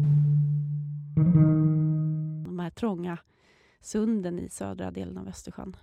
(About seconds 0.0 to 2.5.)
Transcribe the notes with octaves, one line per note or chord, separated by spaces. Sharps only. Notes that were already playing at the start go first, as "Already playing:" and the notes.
Already playing: D3
D#3
F3
D#3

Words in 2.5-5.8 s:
de här trånga sunden i södra delen av Östersjön.